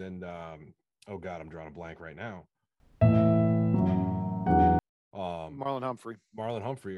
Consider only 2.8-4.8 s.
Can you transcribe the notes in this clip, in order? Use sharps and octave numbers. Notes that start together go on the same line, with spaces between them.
A2 E3 E5
F#2 F#3
E2 D3 F#3 F#5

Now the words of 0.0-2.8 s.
and um, oh god, I'm drawing a blank right now.